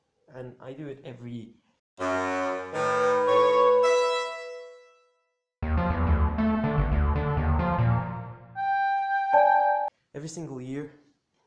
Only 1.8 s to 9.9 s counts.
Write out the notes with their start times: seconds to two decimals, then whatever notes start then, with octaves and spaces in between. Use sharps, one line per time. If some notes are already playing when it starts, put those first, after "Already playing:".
2.00 F#2
2.74 A2 D#3 B4
3.28 A2 C#5
3.83 E5
5.62 D#2
5.77 F3
5.90 E2
6.07 D2
6.38 A3
6.64 D3
6.78 G1
6.92 D2
7.16 D3
7.37 D#2
7.59 F3
7.79 A#2
8.57 G5
9.33 D5 G#5 A5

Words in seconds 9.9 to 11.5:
every single year